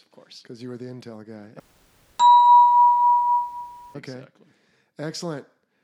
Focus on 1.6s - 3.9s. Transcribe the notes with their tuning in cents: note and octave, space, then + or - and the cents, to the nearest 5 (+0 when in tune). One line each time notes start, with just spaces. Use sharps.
B5 -35